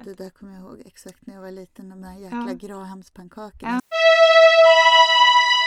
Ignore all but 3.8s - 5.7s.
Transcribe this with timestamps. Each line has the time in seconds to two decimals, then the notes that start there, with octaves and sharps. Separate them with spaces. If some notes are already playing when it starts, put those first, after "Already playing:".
3.91 E5
4.63 B5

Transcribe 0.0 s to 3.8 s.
det där kommer jag ihåg exakt när jag var liten, de där jäkla ja. Grahamspankakorna ja.